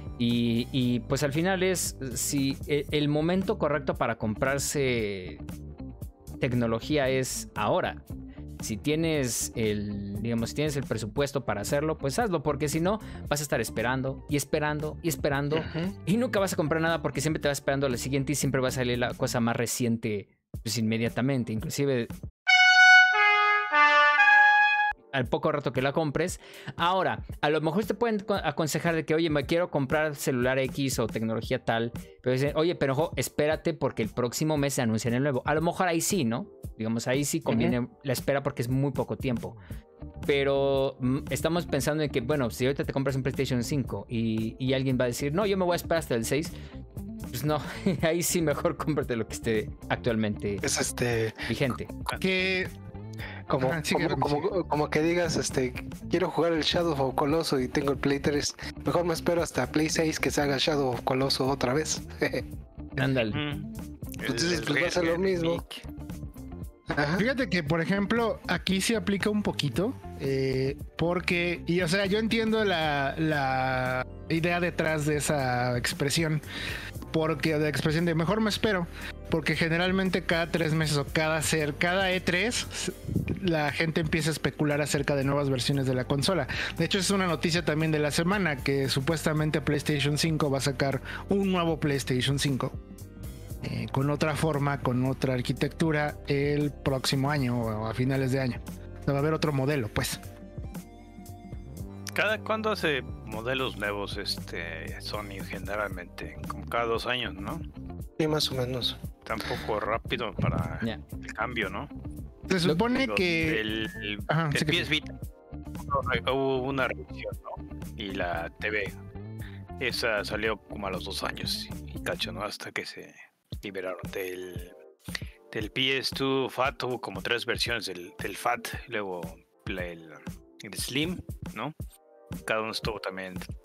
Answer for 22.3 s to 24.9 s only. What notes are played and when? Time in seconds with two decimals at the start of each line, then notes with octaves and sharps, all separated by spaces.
22.48 F#5
23.14 G#4
23.72 D4
24.18 G#5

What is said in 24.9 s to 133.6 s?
al poco rato que la compres. Ahora, a lo mejor te pueden co- aconsejar de que, oye, me quiero comprar celular X o tecnología tal, pero dicen, oye, pero ojo, espérate porque el próximo mes se anuncian el nuevo. A lo mejor ahí sí, ¿no? Digamos, ahí sí conviene la espera porque es muy poco tiempo. Pero mm, estamos pensando en que, bueno, si ahorita te compras un PlayStation 5 y, y alguien va a decir, no, yo me voy a esperar hasta el 6, pues no, ahí sí mejor cómprate lo que esté actualmente Es este, vigente. que como, como, Rami, como, como que digas, este, quiero jugar el Shadow of Coloso y tengo el Play 3. Mejor me espero hasta Play 6 que se haga Shadow of Coloso otra vez. Ándale. Mm. Entonces, pues, va a ser lo mismo. Ajá. Fíjate que, por ejemplo, aquí se aplica un poquito, eh, porque, y o sea, yo entiendo la, la idea detrás de esa expresión, porque de la expresión de mejor me espero, porque generalmente cada tres meses o cada ser, cada E3, la gente empieza a especular acerca de nuevas versiones de la consola. De hecho, es una noticia también de la semana que supuestamente PlayStation 5 va a sacar un nuevo PlayStation 5 eh, con otra forma, con otra arquitectura el próximo año o a finales de año. Va a haber otro modelo, pues. ¿Cada cuándo hace modelos nuevos este Sony generalmente? Como cada dos años, ¿no? Sí, más o menos. Tampoco rápido para el cambio, ¿no? Se supone que del- Ajá, del sí que PS Vita hubo una revisión, ¿no? Y la TV. Esa salió como a los dos años y cacho, ¿no? Hasta que se liberaron del, del PS2 Fat. Hubo como tres versiones del, del Fat. y Luego el, el Slim, ¿no? Cada uno estuvo también